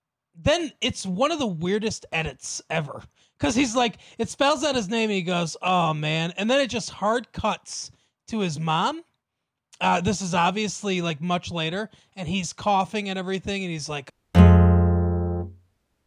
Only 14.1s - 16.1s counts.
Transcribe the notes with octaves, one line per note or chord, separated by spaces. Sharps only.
F2 G#3